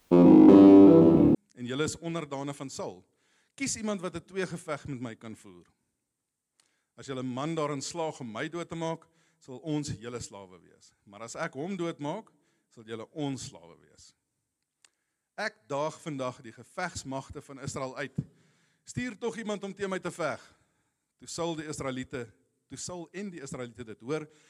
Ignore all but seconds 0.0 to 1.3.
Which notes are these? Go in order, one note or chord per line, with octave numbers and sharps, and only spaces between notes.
F2
G#1
G2
E3
E2
D1